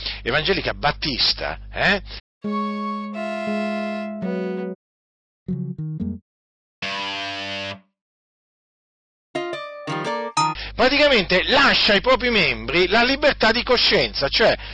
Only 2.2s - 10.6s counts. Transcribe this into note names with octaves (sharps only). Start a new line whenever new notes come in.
G#3 C#5 C#6
F4 E5
G#3
F#3 B3
C#3 F3 F#3
D#3
F2 G3 G#3 A#3
G2
F4 D#5
D5 D#5
D#3 F3 G3
A#3 A4 D5
D#3 F3 A5 A#5 D#6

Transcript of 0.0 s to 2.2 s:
evangelica battista, eh,